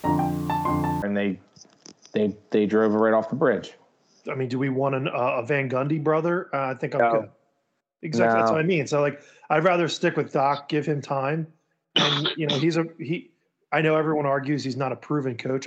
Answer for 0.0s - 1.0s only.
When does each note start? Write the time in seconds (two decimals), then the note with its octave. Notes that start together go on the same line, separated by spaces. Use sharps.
0.04 F2 D3 F3 A#5
0.19 G5
0.50 A5
0.65 F2 D3 F3 C6
0.84 A5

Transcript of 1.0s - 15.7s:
and they they they drove it right off the bridge. I mean, do we want an, uh, a Van Gundy brother? Uh, I think I'm no. good. Exactly, no. that's what I mean. So like, I'd rather stick with Doc, give him time, and you know, he's a he. I know everyone argues he's not a proven coach.